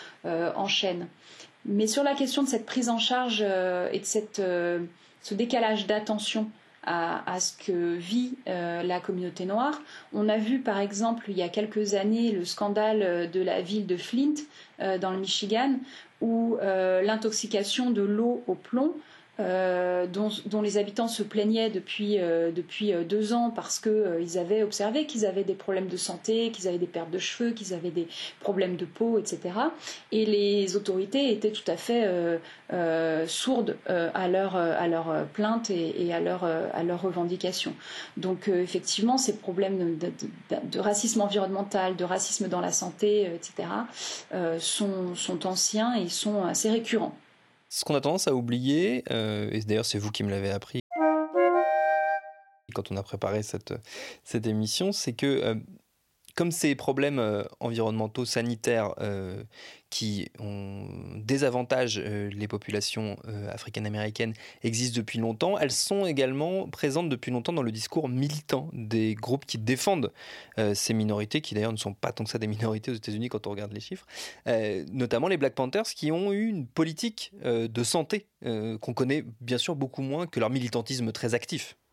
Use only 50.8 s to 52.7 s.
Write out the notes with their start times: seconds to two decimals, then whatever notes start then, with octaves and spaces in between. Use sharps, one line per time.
50.92 F5
50.98 D#4 D#5 G5
51.34 F4 C#5 F5
51.53 D#5 G5